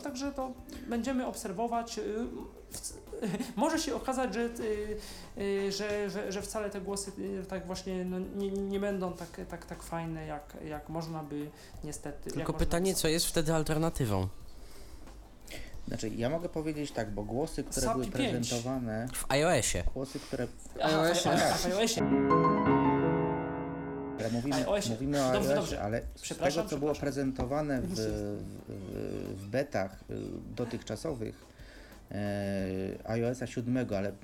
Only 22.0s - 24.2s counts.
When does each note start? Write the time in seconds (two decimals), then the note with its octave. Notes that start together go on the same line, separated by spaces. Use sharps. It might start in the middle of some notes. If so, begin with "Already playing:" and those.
Already playing: C#2 E3 G#3
22.11 C#3
22.30 E3 C6
22.44 G#3 C6
22.57 B5
22.66 C#2 A#5
22.84 C#3 A5
23.03 E3